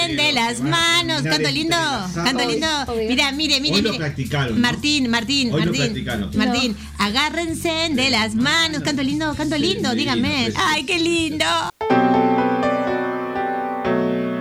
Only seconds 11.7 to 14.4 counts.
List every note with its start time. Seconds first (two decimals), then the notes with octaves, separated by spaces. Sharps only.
11.81 A4
11.90 B2 F#3 C4 G4
12.14 A4
12.38 B4
12.63 D5
12.87 F#4
13.35 G4
13.85 B2 F#3 A3